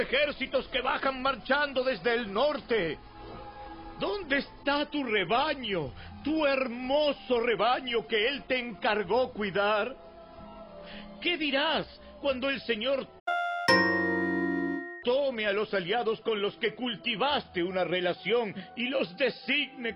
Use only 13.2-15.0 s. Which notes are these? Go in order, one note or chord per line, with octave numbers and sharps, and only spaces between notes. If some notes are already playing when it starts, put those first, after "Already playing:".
F5
F#2 E4 F4 A#4 C5 A#6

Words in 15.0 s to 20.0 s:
tome a los aliados con los que cultivaste una relación y los designe